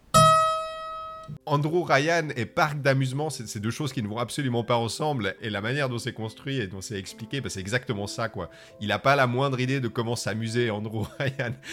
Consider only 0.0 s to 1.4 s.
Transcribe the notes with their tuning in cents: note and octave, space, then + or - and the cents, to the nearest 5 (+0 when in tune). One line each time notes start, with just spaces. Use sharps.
D#5 +45